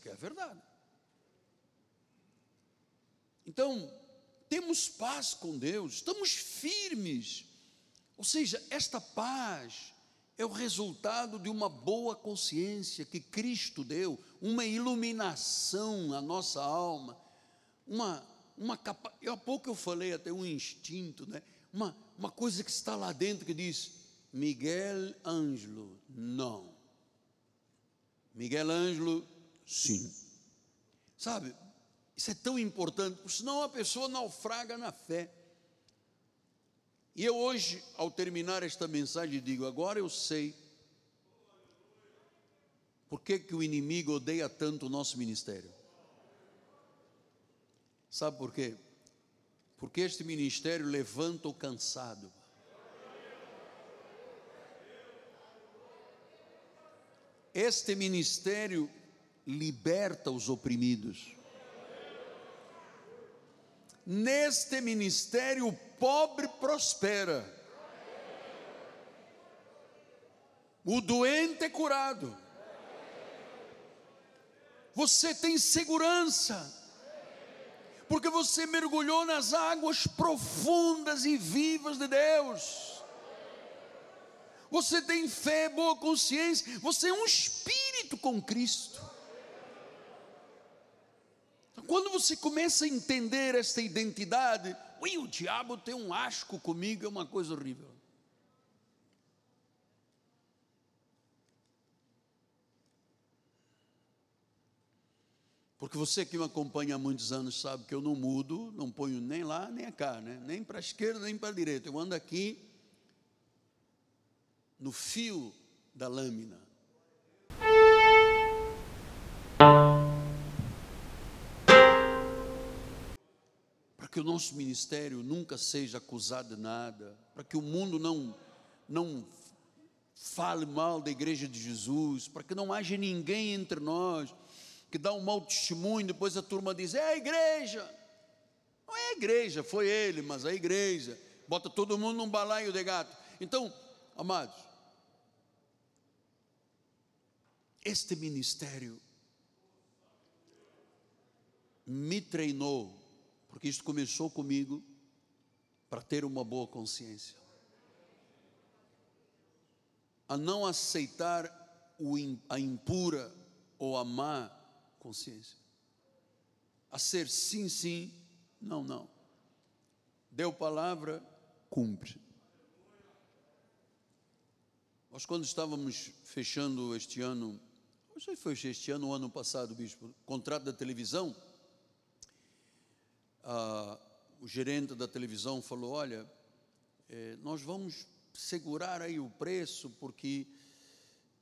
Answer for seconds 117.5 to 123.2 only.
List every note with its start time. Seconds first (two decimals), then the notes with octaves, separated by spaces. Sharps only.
117.63 A4
119.60 D3
121.68 C4 G4 G#4 A#4 C5